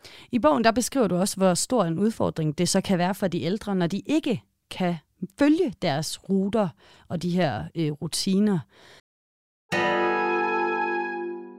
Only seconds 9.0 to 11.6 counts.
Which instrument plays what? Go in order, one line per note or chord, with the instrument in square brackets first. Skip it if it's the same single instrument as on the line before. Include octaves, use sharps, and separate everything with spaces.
[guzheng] G3 B3 D#5 [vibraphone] F4 [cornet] A4 [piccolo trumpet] G#5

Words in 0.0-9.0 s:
I bogen der beskriver du også, hvor stor en udfordring det så kan være for de ældre, når de ikke kan følge deres ruter og de her øh, rutiner.